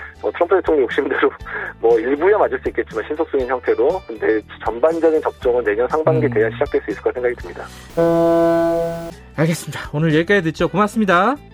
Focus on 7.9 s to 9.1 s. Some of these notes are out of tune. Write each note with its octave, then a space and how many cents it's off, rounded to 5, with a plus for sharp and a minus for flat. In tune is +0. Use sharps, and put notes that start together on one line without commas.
E3 +25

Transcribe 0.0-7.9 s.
뭐 트럼프 대통령 욕심대로 뭐 일부야 맞을 수 있겠지만 신속승인 형태로 근데 전반적인 접종은 내년 상반기 음. 돼야 시작될 수 있을 거라 생각이 듭니다.